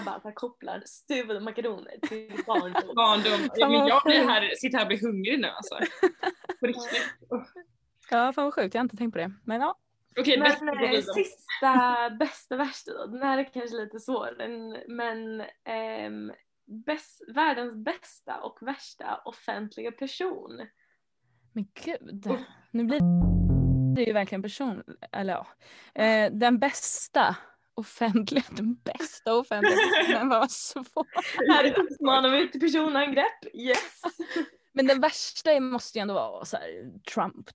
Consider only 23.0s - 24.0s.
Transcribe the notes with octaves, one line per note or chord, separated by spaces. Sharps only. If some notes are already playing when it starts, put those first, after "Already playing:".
Already playing: F3
F#1
C3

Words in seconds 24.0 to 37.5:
det ju verkligen person, eller ja, eh, den bästa offentliga, den bästa offentliga personen var svår. Här uppmanar vi till personangrepp. Yes! Men den värsta måste ju ändå vara så här, Trump